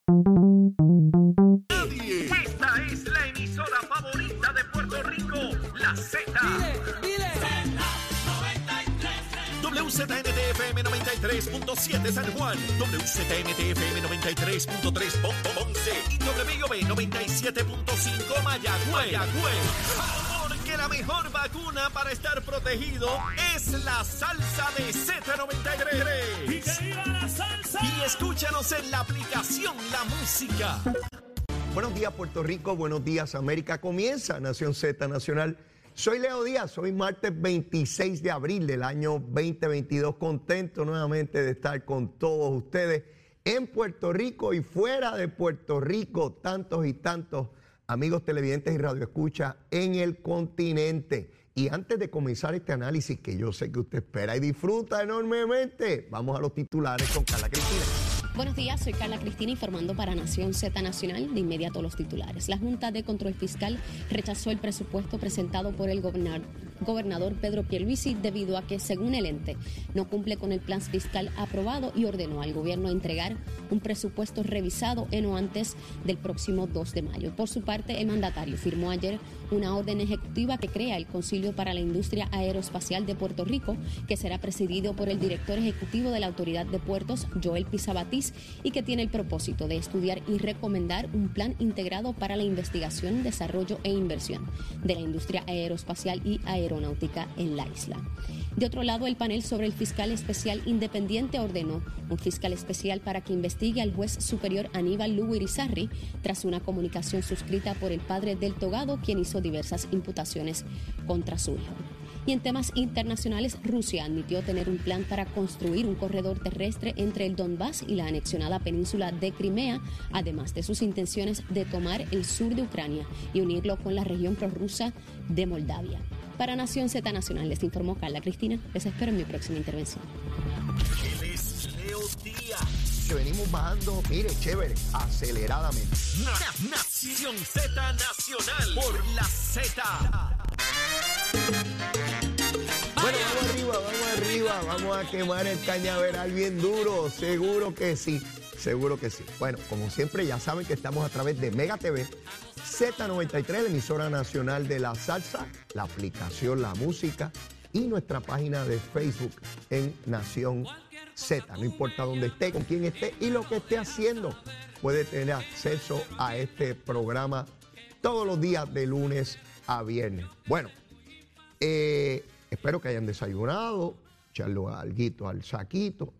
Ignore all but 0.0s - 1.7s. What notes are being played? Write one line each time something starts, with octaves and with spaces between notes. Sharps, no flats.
F3
G3
F3
G3
D#3
F3
D#3
F3
G3